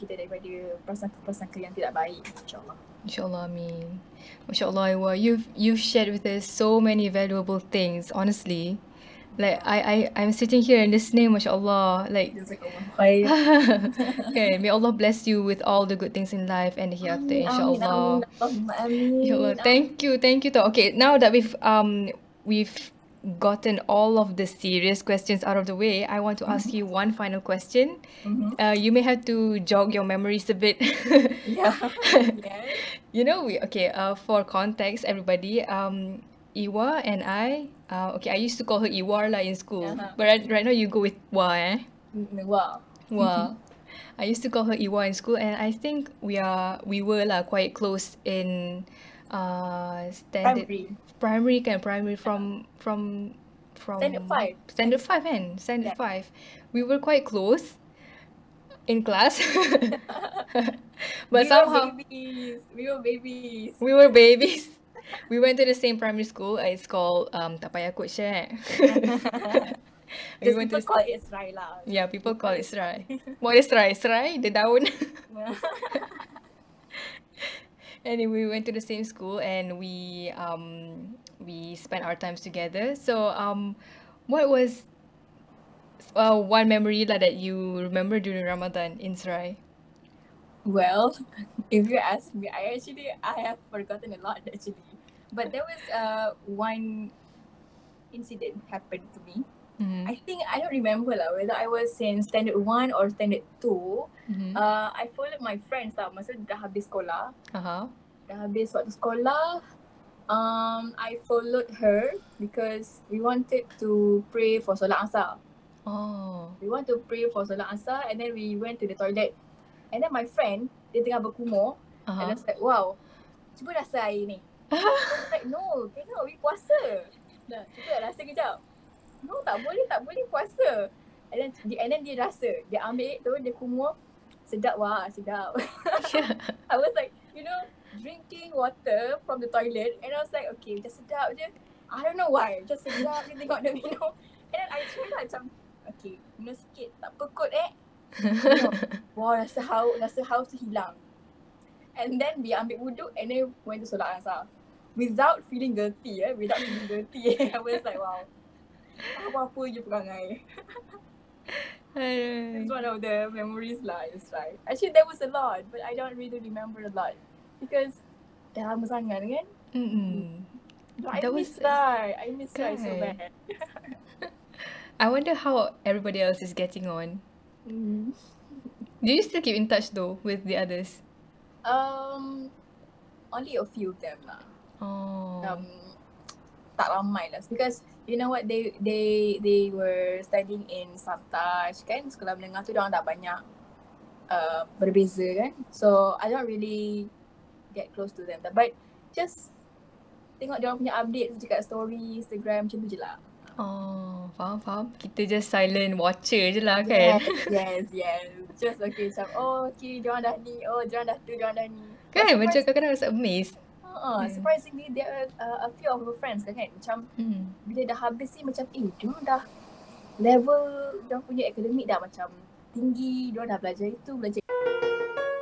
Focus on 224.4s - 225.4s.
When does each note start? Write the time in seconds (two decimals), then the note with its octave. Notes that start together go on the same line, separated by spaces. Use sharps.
224.49 B4
224.61 B4
224.66 A#4
224.82 A#4
225.00 A#4
225.17 C#5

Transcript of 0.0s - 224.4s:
kita daripada prasangka-prasangka yang tidak baik. InsyaAllah. InsyaAllah, Amin. Masya Allah, Iwa, you've, you've shared with us so many valuable things, honestly. Like, I, I, I'm sitting here and listening, Masya Allah. Like, okay, may Allah bless you with all the good things in life and hereafter, insyaAllah. Amin, Allahumma amin. Inshallah. Thank you, thank you. Tau. Okay, now that we've um we've gotten all of the serious questions out of the way, I want to ask you one final question. Mhm. Uh, you may have to jog your memories a bit. Yeah. yes. you know, we okay. Uh, for context, everybody. Um, Iwa and I. Uh, okay, I used to call her Iwar lah in school, Uh-huh. but right, right now you go with Wa, eh? Mm, Wow. Wow. I used to call her Iwa in school and I think we are we were lah quite close in uh standard Primary. primary kan primary from from from Standard five. standard 5 kan standard Yeah. 5 we were quite close in class but we somehow were babies. We were babies. we were babies we went to the same primary school uh, it's called um tak payah quote share we Just went to people call it Israi lah. yeah people call it serai what is serai serai the daun anyway, we went to the same school and we um we spent our times together. So um, what was uh, one memory lah that you remember during Ramadan in Serai? Well, if you ask me, I actually I have forgotten a lot actually. But there was uh one incident happened to me. Mm-hmm. I think I don't remember lah whether I was in standard one or standard two. Mm-hmm. Uh, I followed my friends tau masa dah habis sekolah. Uh-huh. Dah habis waktu sekolah. Um, I followed her because we wanted to pray for solat asar. Oh. We want to pray for solat asar and then we went to the toilet. And then my friend, dia tengah berkumur and I Uh-huh. was like, wow, cuba rasa air ni. I was like, no, cannot, we puasa. Dah, cuba rasa kejap. No, tak boleh, tak boleh puasa. And then, dia- and then dia rasa, dia ambil tu, dia kumur, sedap wah, sedap. I was like, you know, drinking water from the toilet and I was like, okay, just sedap je. I don't know why, just sedap je tengok dia minum. And then I try lah macam, okay, minum sikit, tak apa kot eh. Wah, rasa haus, rasa haus tu hilang. And then dia ambil wuduk and then went to solat asar. Without feeling guilty eh. Without feeling guilty. I was like wow. Apa-apa je perangai. It's one of the memories lah. It's right. Actually there was a lot but I don't really remember a lot. Because dah lama sangat kan. Mm-mm. But I miss was- Rai. I miss Rai so bad. I wonder how everybody else is getting on. Mm. Do you still keep in touch though with the others? Um, only a few of them lah. Oh. Um, tak ramai lah. Because you know what they they they were studying in Samtaj kan? Sekolah menengah tu orang dah banyak uh, berbeza kan? So I don't really get close to them. But just tengok dia orang punya update dekat story Instagram macam tu je lah. Oh, faham faham. Kita just silent watcher je lah kan. yes yes just okay macam oh okay dia orang dah ni. Oh dia orang dah tu dia dah ni. Kan? Macam kadang-kadang rasa amazed. Uh, Hmm. surprisingly there are uh, a few of our friends kan, macam Hmm. bila dah habis ni macam eh dia dah level dia punya akademik dah macam tinggi dia dah belajar itu belajar